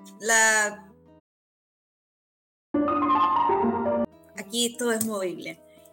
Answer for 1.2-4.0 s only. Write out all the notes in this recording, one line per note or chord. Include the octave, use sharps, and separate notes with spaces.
D4
D#6
C6
A5
A#5
G4
A#3
D5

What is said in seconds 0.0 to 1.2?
la,